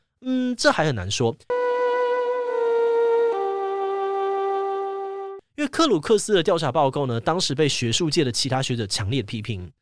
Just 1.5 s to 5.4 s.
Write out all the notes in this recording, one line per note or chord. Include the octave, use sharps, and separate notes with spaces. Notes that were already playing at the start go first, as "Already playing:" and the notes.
Already playing: B4
A#4
G4